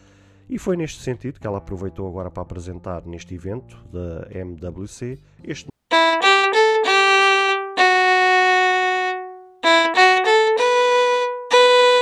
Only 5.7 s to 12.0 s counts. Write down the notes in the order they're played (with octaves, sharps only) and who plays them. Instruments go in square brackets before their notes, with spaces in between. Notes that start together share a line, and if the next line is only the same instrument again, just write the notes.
[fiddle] E4
G4
A4
G4
F#4
E4
F#4
A4
B4
B4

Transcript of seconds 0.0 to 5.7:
E foi neste sentido que ela aproveitou agora para apresentar neste evento da MWC este